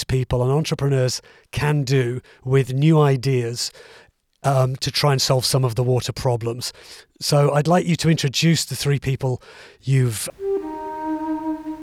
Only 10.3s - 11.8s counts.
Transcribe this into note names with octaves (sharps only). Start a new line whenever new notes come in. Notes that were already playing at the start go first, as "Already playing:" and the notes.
G4
D#4
D#4